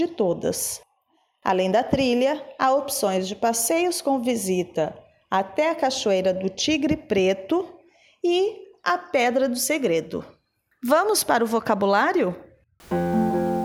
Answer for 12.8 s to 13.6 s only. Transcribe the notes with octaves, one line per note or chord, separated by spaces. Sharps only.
F2
A3
F2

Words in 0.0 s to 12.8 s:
de todas. Além da trilha, há opções de passeios com visita até a Cachoeira do Tigre Preto e a Pedra do Segredo. Vamos para o vocabulário?